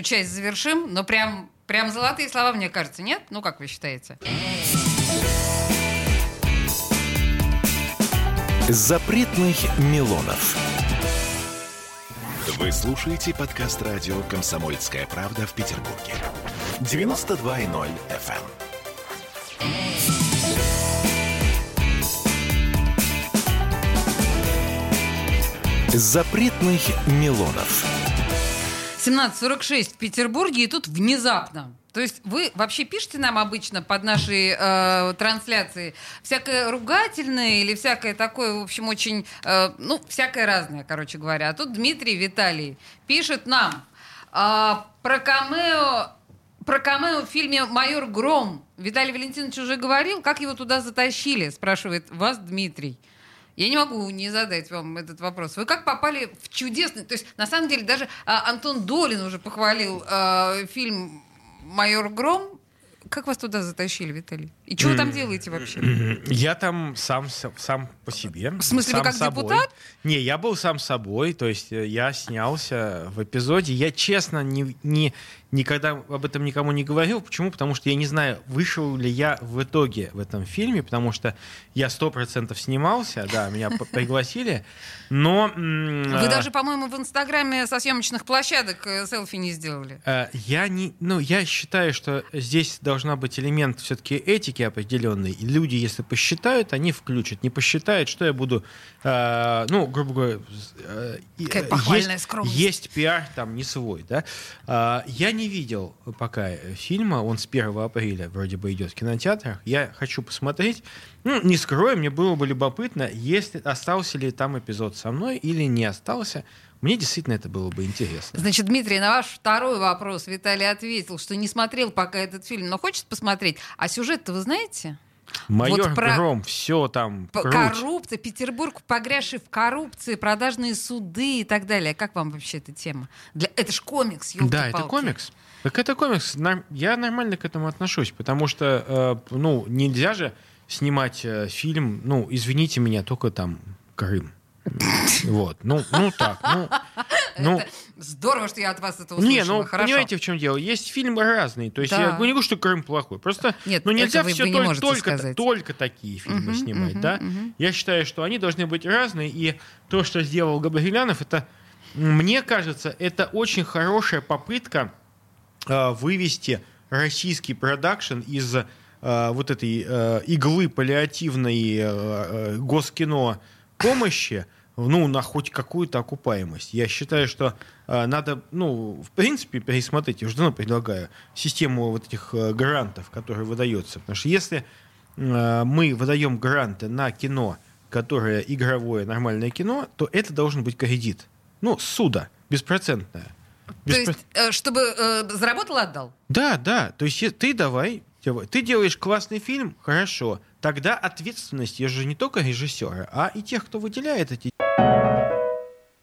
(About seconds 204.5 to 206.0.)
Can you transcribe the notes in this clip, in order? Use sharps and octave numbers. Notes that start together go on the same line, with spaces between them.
C#5 E5
C#2 B2 F#3 A3 D#5 F#5
C#5 E5
D#5 F#5
C#5 E5
B4 D#5